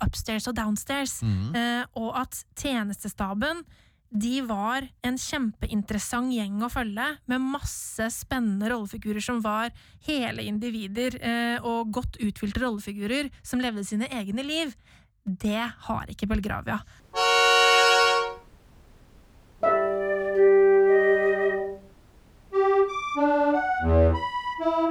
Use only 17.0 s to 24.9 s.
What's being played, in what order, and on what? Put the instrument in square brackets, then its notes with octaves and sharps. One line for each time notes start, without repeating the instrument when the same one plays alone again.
[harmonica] F#4 A#4 C#5
[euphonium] G3 [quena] D5 [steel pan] E5
[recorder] G4
[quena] D#5
[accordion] G4
D6
D4
F#5
E2
B5
E4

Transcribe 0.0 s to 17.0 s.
upstairs og downstairs. Eh, og at tjenestestaben de var en kjempeinteressant gjeng å følge, med masse spennende rollefigurer som var hele individer eh, og godt utfylte rollefigurer som levde sine egne liv. Det har ikke Belgravia.